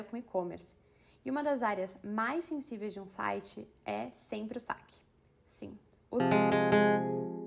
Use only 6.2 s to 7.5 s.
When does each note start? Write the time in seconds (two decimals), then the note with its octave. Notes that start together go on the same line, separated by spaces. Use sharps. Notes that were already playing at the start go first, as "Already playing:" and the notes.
Already playing: C3 F3 G#4
6.31 G#3
6.52 G#3
6.72 G#3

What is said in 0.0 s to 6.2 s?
com e-commerce e uma das áreas mais sensíveis de um site é sempre o saque. Sim, o